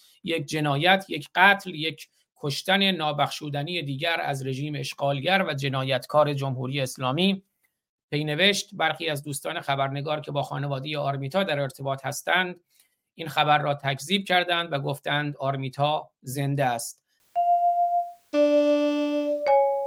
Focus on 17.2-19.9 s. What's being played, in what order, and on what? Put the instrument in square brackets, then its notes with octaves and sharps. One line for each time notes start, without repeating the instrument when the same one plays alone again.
[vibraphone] F5
[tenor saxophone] D4 [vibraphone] D5
[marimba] C#5 G#5